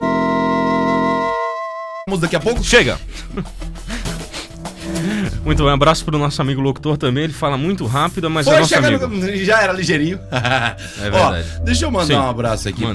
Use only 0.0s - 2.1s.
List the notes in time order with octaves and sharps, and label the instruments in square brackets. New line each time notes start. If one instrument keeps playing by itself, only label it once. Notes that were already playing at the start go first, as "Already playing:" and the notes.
[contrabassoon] F1 [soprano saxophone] A#4 [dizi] E5 [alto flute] C6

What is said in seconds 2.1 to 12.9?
música daqui a pouco. Chega! Muito bem, um abraço pro nosso amigo locutor também. Ele fala muito rápido, mas é Foi nosso chegando, amigo. já era ligeirinho. É verdade. Ó, deixa eu mandar Sim. um abraço aqui Manda.